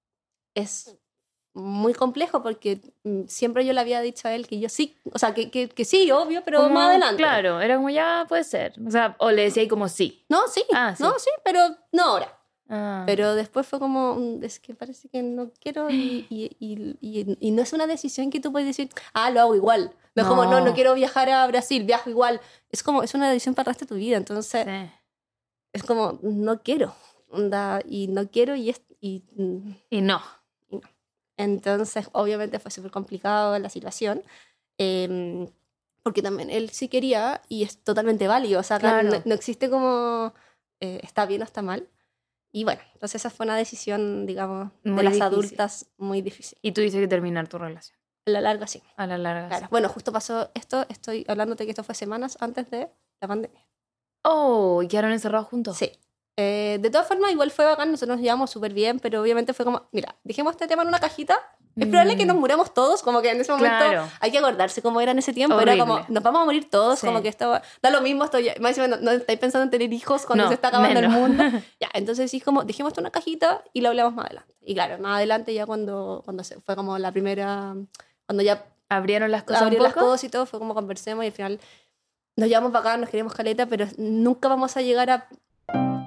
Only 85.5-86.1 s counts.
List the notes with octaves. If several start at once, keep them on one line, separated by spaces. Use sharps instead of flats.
F5
C3 G3 C4 D#4 G5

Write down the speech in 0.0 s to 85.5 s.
es muy complejo porque mm, siempre yo le había dicho a él que yo sí, o sea, que, que, que sí, obvio, pero Como, más adelante. Claro, era como ya puede ser. O sea, o le decía ahí como sí. No, sí, Ah, sí. no, sí, pero no ahora. Ah. Pero después fue como, mm, es que parece que no quiero y, y, y, y- no es una decisión que tú puedes decir, ah, lo hago igual. No es como, no, No. no quiero viajar a Brasil, viajo igual. Es como, es una decisión para el resto de tu vida. Entonces, Sí. es como, no quiero. Onda, y no quiero y, es, y mm, Y no. Entonces, obviamente fue súper complicado la situación. em, porque también él sí quería y es totalmente válido. O sea, Claro. no, no existe como eh, está bien o está mal. Y bueno, entonces esa fue una decisión, digamos, Muy de las difícil. adultas muy difícil. Y tuviste que terminar tu relación. A la larga sí. A la larga. Claro. sí. Bueno, justo pasó esto, estoy hablándote que esto fue semanas antes de la pandemia. Oh, ¿y quedaron encerrados juntos? Sí. Eh, de todas formas, igual fue bacán, nosotros nos llevamos súper bien, pero obviamente fue como, mira, dejemos este tema en una cajita. Es probable que nos muramos todos, como que en ese momento Mm. Claro. hay que acordarse cómo era en ese tiempo. Era como, Horrible. nos vamos a morir todos, Sí. como que estaba, da lo mismo, estoy, más no, no estáis pensando en tener hijos cuando No, se está acabando menos. el mundo. Ya, entonces sí, como, dejemos esto en una cajita y lo hablamos más adelante. Y claro, más adelante ya cuando, cuando se, fue como la primera, cuando ya Abrieron las cosas abrir un las cosas y todo, fue como conversemos y al final nos llevamos bacán, nos queremos caleta, pero nunca vamos a llegar a